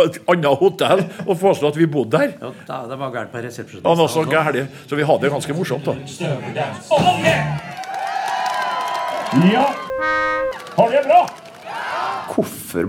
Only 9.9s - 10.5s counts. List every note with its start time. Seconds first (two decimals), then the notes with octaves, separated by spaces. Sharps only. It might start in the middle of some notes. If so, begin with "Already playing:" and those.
Already playing: C5
10.00 D#4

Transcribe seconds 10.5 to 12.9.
har dere bra? Hvorfor